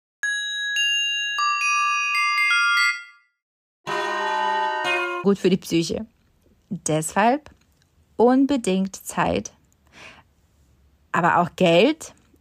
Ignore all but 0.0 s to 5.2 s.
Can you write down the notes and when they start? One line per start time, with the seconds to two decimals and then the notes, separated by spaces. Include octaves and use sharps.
0.23 G#6
0.76 F7
1.38 D6
1.61 D#7
2.15 C7
2.38 C7
2.51 F6
2.77 B6
3.87 G3 D#4 F4 F#4 A#5 B5
4.20 A5
4.84 F4 C#5